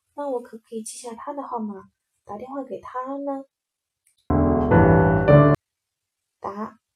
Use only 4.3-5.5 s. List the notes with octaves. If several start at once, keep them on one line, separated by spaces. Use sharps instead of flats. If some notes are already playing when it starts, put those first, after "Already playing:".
Already playing: E1 D2 D3
A1 G2 E3 B4
D2 D3 D5